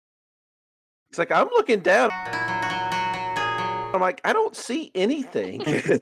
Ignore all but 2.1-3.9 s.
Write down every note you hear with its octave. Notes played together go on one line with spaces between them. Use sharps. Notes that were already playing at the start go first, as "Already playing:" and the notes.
Already playing: F#3 F#4
A#2
E4
F#3
F#4
F#3
F#3 F#4
F#3
A#2 G#4
F#3